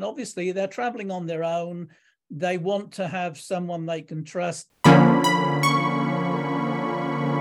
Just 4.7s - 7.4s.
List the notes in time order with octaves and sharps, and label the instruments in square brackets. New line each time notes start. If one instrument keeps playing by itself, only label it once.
[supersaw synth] D3 F3 A#3 C#4 B5
B5
C#6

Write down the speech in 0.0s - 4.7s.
and obviously they're traveling on their own. They want to have someone they can trust.